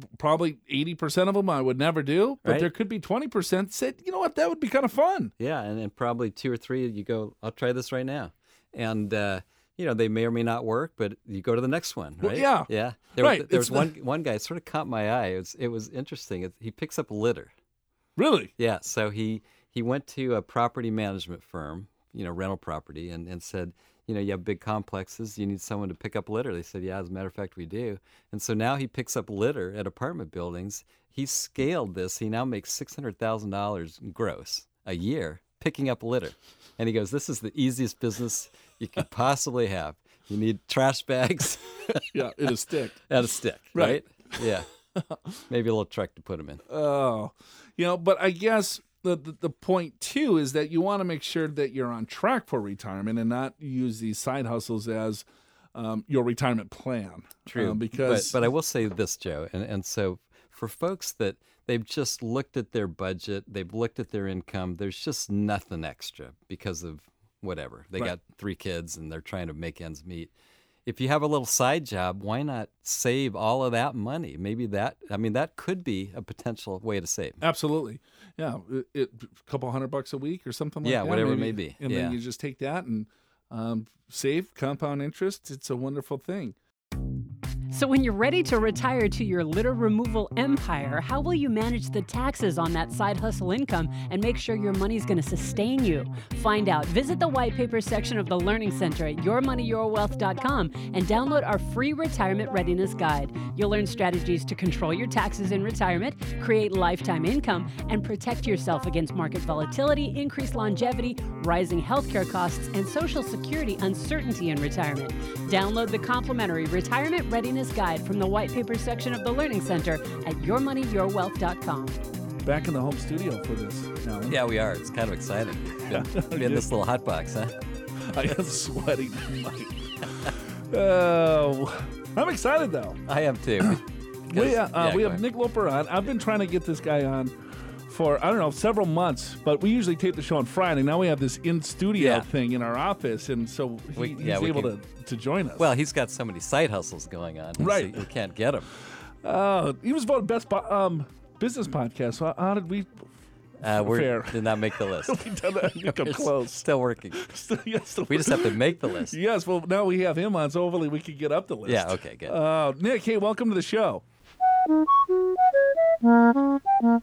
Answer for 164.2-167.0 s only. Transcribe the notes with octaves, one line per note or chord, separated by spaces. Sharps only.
F#5
D#4
C#6
F#4
F#5
C#5
E5
A#3
C#4
G5
A#3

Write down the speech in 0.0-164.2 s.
probably eighty percent of them I would never do, but Right. there could be twenty percent said, you know what, that would be kind of fun. yeah and then probably two or three you go i'll try this right now and uh, you know they may or may not work but you go to the next one right yeah. yeah there, Right, there was one one guy sort of caught my eye it was it was interesting it, he picks up litter Really? Yeah, so he he went to a property management firm, you know, rental property, and, and said, you know, you have big complexes, you need someone to pick up litter. They said, yeah, as a matter of fact, we do. And so now he picks up litter at apartment buildings. He scaled this. He now makes six hundred thousand dollars gross a year picking up litter. And he goes, this is the easiest business you could possibly have. You need trash bags Yeah, it is stick. and a stick, Right. right? Yeah. Maybe a little truck to put them in. Oh, you know, but I guess the, the the point too is that you want to make sure that you're on track for retirement and not use these side hustles as um, your retirement plan. True, Um, because but, but I will say this, Joe, and and so for folks that they've just looked at their budget, they've looked at their income, there's just nothing extra because of whatever they Right. got three kids and they're trying to make ends meet. If you have a little side job, why not save all of that money? Maybe that, I mean, that could be a potential way to save. Absolutely. Yeah. It, it, a couple hundred bucks a week or something like yeah, that. whatever maybe. it may be. And yeah. then you just take that and um, save compound interest. It's a wonderful thing. So, when you're ready to retire to your litter removal empire, how will you manage the taxes on that side hustle income and make sure your money's going to sustain you? Find out. Visit the white paper section of the Learning Center at yourmoneyyourwealth.com and download our free retirement readiness guide. You'll learn strategies to control your taxes in retirement, create lifetime income, and protect yourself against market volatility, increased longevity, rising healthcare costs, and Social Security uncertainty in retirement. Download the complimentary Retirement Readiness This guide from the white paper section of the Learning Center at yourmoneyyourwealth.com. Back in the home studio for this. Alan. Yeah, we are. It's kind of exciting. We're in this little hot box, huh? I am sweating. oh, I'm excited though. I am too. We, uh, Yeah, we have ahead. Nick Loper on. I've been trying to get this guy on for I don't know several months, but we usually tape the show on Friday. Now we have this in studio Yeah. thing in our office, and so he, We- he's yeah, we able can- to, to join us. Well, he's got so many side hustles going on. Right. We can't get him. uh, he was voted best um, business podcast. So how did we? Uh, we did not make the list. We that. Come close. Still working. yes, We just have to make the list. Yes, well, now we have him on, so hopefully we can get up the list. Yeah, okay, good. Uh, Nick, hey, welcome to the show.